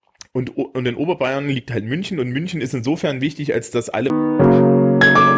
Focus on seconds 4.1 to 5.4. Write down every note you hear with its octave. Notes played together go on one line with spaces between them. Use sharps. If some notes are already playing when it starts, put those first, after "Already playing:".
Already playing: D#3 B3
C#3 F#3 A#3
G#6
D6